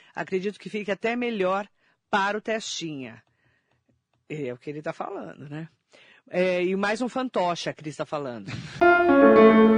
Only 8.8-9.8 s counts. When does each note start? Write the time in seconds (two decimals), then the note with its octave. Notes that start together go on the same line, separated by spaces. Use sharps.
8.81 F4
9.09 C#4
9.22 A3
9.36 A3
9.49 A3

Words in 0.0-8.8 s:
Acredito que fique até melhor para o Testinha. É o que ele está falando, né? É, e mais um fantoche, a Cris está falando.